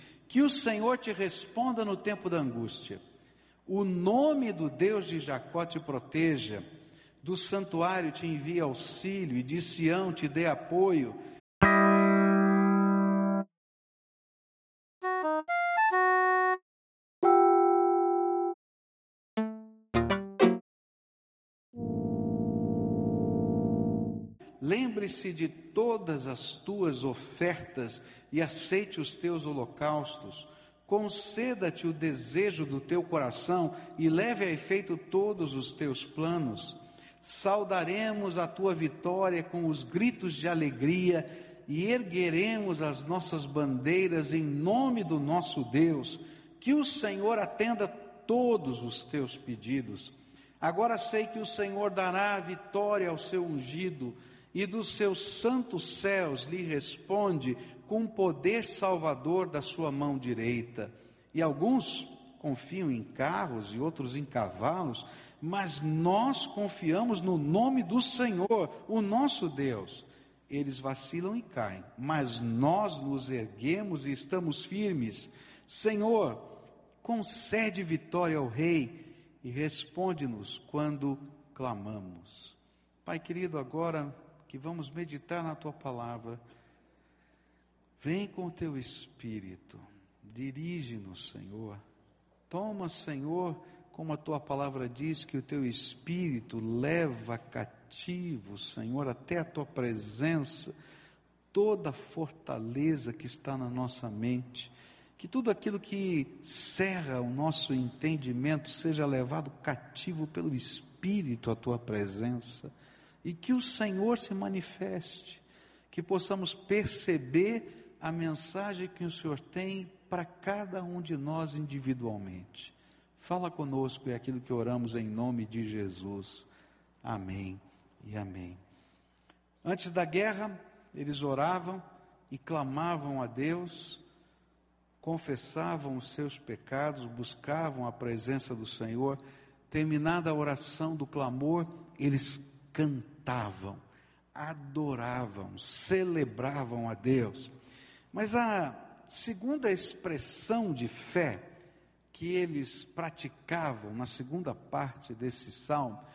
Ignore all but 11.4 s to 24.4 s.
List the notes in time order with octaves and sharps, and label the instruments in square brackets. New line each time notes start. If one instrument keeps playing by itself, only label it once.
[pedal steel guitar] G3 E4 D#5
[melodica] F#4
D#4
F5
A5
F#4
[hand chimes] F4 G4 F#5 G5 E6
[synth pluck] A3
D#2 A#2 F4 D#6 A#6
G3 D5 B5 C#6 F6 F#6
F#3 A#3 E4 F#4 G4 C5
[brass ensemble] A1 G2 A3 A#3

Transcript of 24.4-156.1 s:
Lembre-se de todas as tuas ofertas e aceite os teus holocaustos. Conceda-te o desejo do teu coração e leve a efeito todos os teus planos saudaremos a tua vitória com os gritos de alegria e ergueremos as nossas bandeiras em nome do nosso Deus. Que o Senhor atenda todos os teus pedidos. Agora sei que o Senhor dará a vitória ao seu ungido e dos seus santos céus lhe responde com poder salvador da sua mão direita. E alguns confiam em carros e outros em cavalos, mas nós confiamos no nome do Senhor, o nosso Deus. Eles vacilam e caem, mas nós nos erguemos e estamos firmes. Senhor, concede vitória ao Rei e responde-nos quando clamamos. Pai querido, agora que vamos meditar na tua palavra, vem com o teu espírito, dirige-nos, Senhor. Toma, Senhor, como a tua palavra diz, que o teu espírito leva cativo, Senhor, até a tua presença, toda a fortaleza que está na nossa mente, que tudo aquilo que cerra o nosso entendimento seja levado cativo pelo Espírito à tua presença, e que o Senhor se manifeste, que possamos perceber a mensagem que o Senhor tem para cada um de nós individualmente. Fala conosco é aquilo que oramos em nome de Jesus. Amém e amém. Antes da guerra, eles oravam e clamavam a Deus, confessavam os seus pecados, buscavam a presença do Senhor. Terminada a oração do clamor, eles cantavam, adoravam, celebravam a Deus. Mas a segunda expressão de fé que eles praticavam na segunda parte desse salmo,